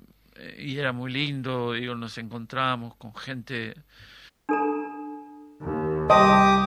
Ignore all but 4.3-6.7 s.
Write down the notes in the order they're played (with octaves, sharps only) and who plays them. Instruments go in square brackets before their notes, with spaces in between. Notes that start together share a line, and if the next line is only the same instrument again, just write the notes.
[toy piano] D4 A4 A#5
[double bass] D#2
[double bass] C2 [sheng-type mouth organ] G4 D6 D#6 [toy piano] C5 A5 C6 [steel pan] D#5